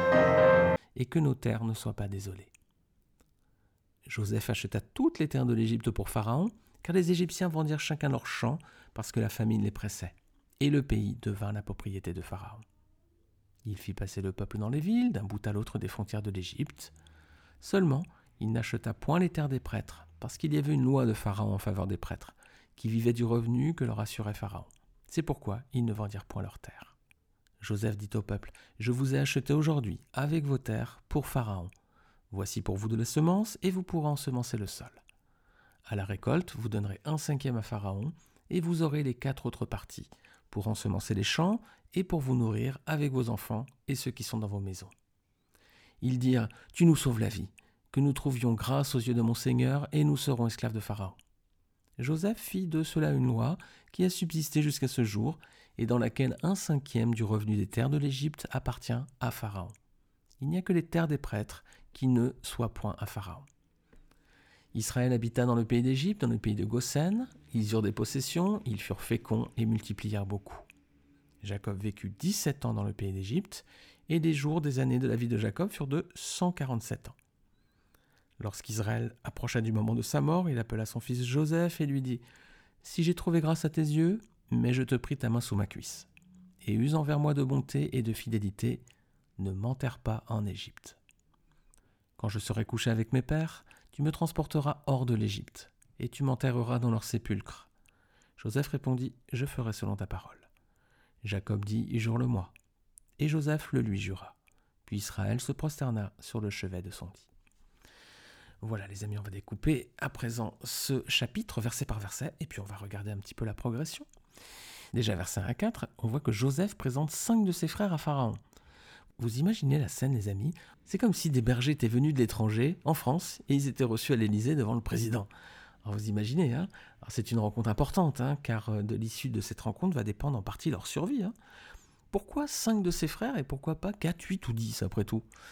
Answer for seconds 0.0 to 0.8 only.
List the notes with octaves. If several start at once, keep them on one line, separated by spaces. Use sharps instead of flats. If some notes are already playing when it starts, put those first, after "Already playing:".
Already playing: F2 C5
C3 D#3 D#5
F2 C5